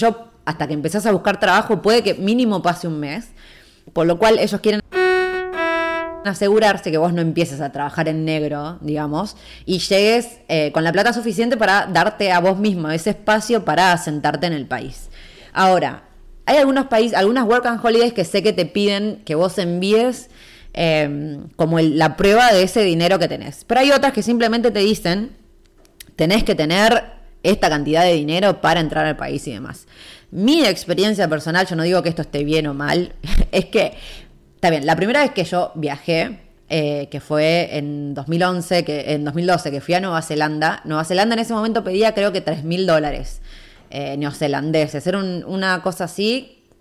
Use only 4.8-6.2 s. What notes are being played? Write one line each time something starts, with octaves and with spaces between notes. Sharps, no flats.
F#4
E4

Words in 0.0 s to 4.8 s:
yo, hasta que empezás a buscar trabajo, puede que mínimo pase un mes. Por lo cual ellos quieren